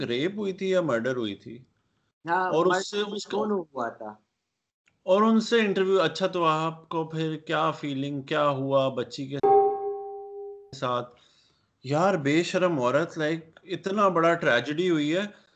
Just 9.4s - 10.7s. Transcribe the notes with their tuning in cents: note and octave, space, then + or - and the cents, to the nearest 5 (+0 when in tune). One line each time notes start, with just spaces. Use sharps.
G#4 -45 G5 +0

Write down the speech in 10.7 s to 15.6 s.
ساتھ؟ یار بے شرم عورت لائک اتنا بڑا ٹریجڈی ہوئی ہے۔